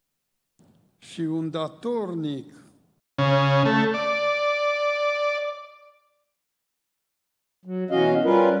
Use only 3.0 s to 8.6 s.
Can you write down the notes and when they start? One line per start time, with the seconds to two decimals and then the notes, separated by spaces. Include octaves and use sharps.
3.18 C#3
3.65 A3
3.94 D5
7.65 F#3
7.91 B2 E3 C#4 F#4 D#5 F5
8.25 G3 C#4 F4 A#4 B4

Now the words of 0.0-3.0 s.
Și un datornic